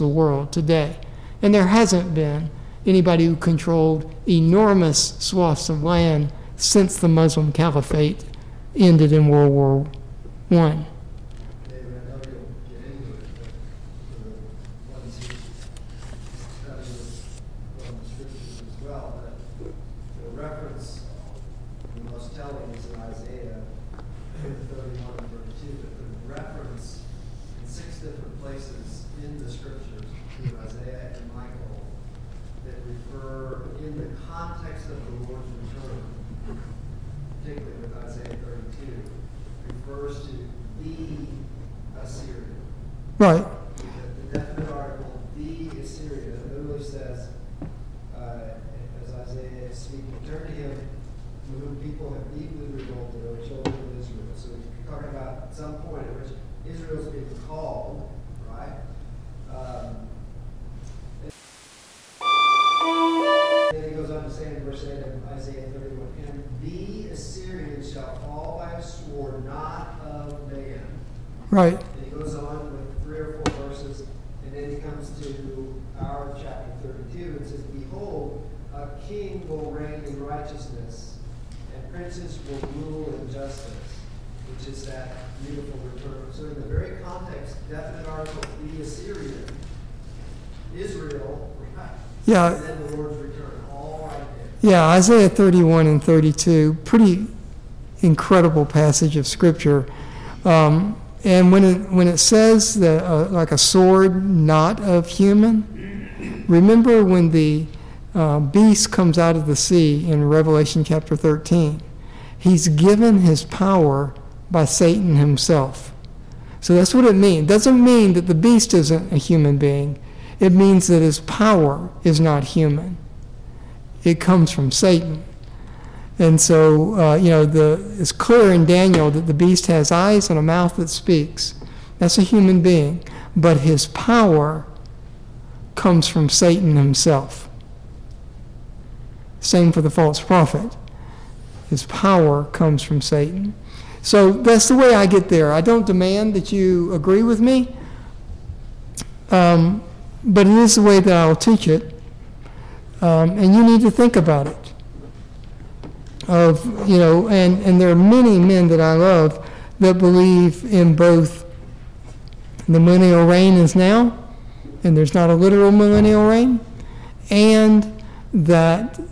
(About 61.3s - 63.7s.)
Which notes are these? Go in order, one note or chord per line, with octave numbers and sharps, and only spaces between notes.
D6
E4
D5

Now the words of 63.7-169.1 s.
then he goes on to say in verse 8 of Isaiah 31, And the Assyrians shall fall by a sword not of man. Right. And he goes on with three or four verses, and then he comes to our chapter 32 and says, Behold, a king will reign in righteousness, and princes will rule in justice, which is that beautiful return. So, in the very context, definite article, the Assyrian, Israel, right? Yeah. And then the Lord's return, all right there. Yeah, Isaiah 31 and 32, pretty incredible passage of scripture. Um, and when it, when it says that, uh, like a sword not of human, remember when the uh, beast comes out of the sea in Revelation chapter 13. He's given his power by Satan himself. So that's what it means. It doesn't mean that the beast isn't a human being. It means that his power is not human. It comes from Satan. And so, uh, you know, the, it's clear in Daniel that the beast has eyes and a mouth that speaks. That's a human being. But his power comes from Satan himself. Same for the false prophet. His power comes from Satan. So that's the way I get there. I don't demand that you agree with me, um, but it is the way that I'll teach it. Um, and you need to think about it. Of, you know, and, and there are many men that I love that believe in both the millennial reign is now, and there's not a literal millennial reign, and that